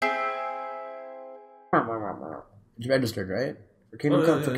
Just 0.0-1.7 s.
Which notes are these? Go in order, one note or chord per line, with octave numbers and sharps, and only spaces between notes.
C4 E4 G#4 G6